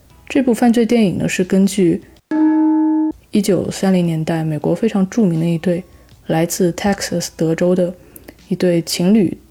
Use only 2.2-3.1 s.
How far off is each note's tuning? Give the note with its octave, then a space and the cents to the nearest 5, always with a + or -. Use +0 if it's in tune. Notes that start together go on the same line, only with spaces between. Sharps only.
D#4 +5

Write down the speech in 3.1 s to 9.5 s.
一九三零年代美国非常著名的一对 来自 Texas 德州的 一对情侣。